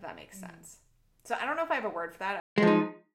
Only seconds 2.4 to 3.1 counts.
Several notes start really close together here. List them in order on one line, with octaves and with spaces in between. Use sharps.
G#3 F3 D#4